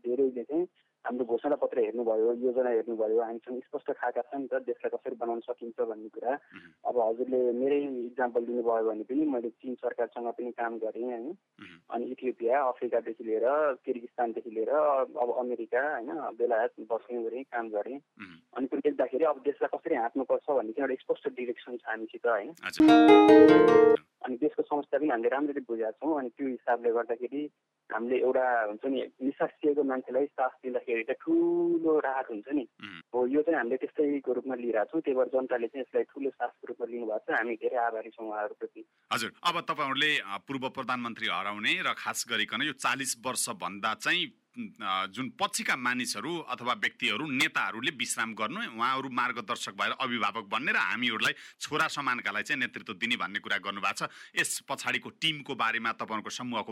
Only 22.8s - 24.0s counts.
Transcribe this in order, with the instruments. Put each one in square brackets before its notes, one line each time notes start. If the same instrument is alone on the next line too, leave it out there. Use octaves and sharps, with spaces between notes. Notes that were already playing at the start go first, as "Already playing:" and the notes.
Already playing: [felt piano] D#4
[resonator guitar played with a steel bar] A#3
G#4
[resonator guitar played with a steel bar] D#4 [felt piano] A4
[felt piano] A#4
A4
[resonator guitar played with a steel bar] F3
[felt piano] A#4
[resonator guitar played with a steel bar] A#3
[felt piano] A4